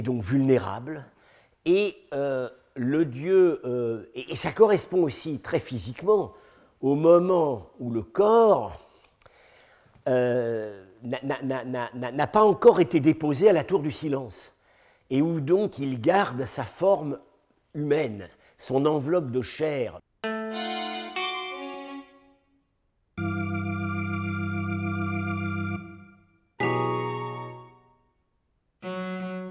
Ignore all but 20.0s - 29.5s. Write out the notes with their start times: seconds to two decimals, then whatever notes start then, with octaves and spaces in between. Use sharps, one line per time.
20.24 A3
20.53 D#4 F4 F#5
21.16 F#4 C6 D6
21.54 C#4
23.18 G2 E3 F5 D6
26.60 B2 E3 F#3 G4 G#4 A#5 C#6 B6
28.83 F#3